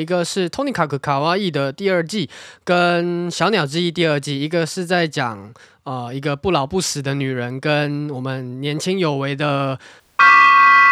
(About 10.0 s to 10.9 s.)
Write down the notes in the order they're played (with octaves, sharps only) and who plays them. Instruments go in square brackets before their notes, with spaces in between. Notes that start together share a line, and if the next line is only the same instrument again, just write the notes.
[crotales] C#6 D6 F6 G6 B6 D#7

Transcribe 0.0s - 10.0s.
一个是《とにかくかわいい》的第二季，跟《小鸟之翼》第二季，一个是在讲呃一个不老不死的女人跟我们年轻有为的。